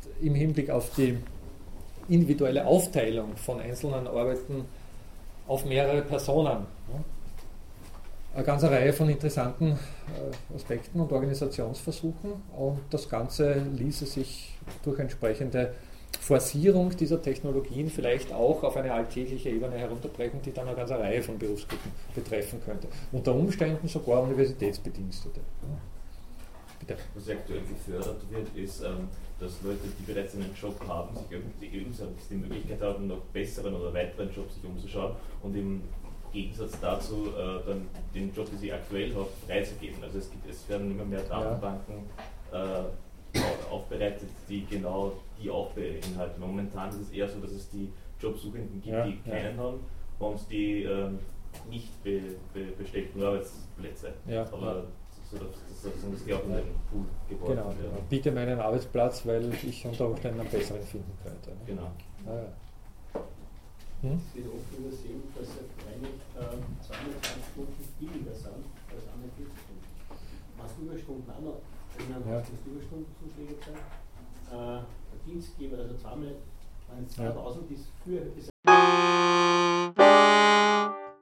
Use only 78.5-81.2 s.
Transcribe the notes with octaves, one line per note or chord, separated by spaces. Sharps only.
F3 F#4 G#5 D#6
G#3 D4 G4 D5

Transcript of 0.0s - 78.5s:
im Hinblick auf die individuelle Aufteilung von einzelnen Arbeiten auf mehrere Personen. Eine ganze Reihe von interessanten äh, Aspekten und Organisationsversuchen und das Ganze ließe sich durch entsprechende Forcierung dieser Technologien vielleicht auch auf eine alltägliche Ebene herunterbrechen, die dann eine ganze Reihe von Berufsgruppen betreffen könnte. Unter Umständen sogar Universitätsbedienstete. Bitte. Was aktuell gefördert wird, ist, ähm, dass Leute, die bereits einen Job haben, sich irgendwie die Möglichkeit haben, noch besseren oder weiteren Job sich umzuschauen und im Gegensatz dazu äh, dann den Job, den sie aktuell haben, freizugeben. Also es, gibt, es werden immer mehr Datenbanken äh, aufbereitet, die genau die auch beinhalten. Momentan ist es eher so, dass es die Jobsuchenden gibt, ja, die keinen ja. haben und die ähm, nicht be, be, bestellten Arbeitsplätze. Ja. Aber so, dass, das auch in den Pool geworfen genau, wird. Genau. Biete meinen Arbeitsplatz, weil ich unter Umständen einen besseren finden könnte. Ne? Genau. Ah, hm? Es wird oft übersehen, dass eigentlich äh, 220 Stunden billiger sind als 41 Stunden. Machst Überstunden auch noch drinnen, ja. hast du Überstundenzuschläge zahlen. Äh, Dienstgeber, also zweimal, wenn 2000 ja. ist für ist